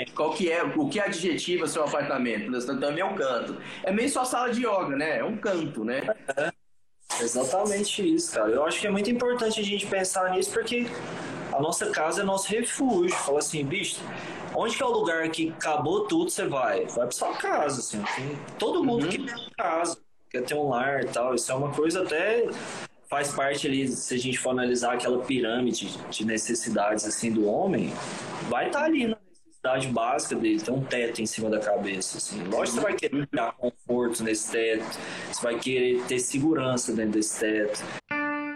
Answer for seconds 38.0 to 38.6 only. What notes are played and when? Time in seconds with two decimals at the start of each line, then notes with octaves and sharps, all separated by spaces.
38.11 D4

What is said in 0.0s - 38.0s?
qual que é, o que adjetiva seu apartamento, né? então é meu canto. É meio só sala de yoga, né? É um canto, né? É, exatamente isso, cara. Eu acho que é muito importante a gente pensar nisso porque a nossa casa é nosso refúgio. Fala assim, bicho, onde que é o lugar que acabou tudo, você vai? Vai pra sua casa, assim. Todo mundo uhum. que tem casa, quer ter um lar e tal. Isso é uma coisa até faz parte ali, se a gente for analisar aquela pirâmide de necessidades assim do homem, vai estar tá ali na necessidade básica dele, ter um teto em cima da cabeça. Assim. Lógico que você vai querer dar conforto nesse teto, você vai querer ter segurança dentro desse teto.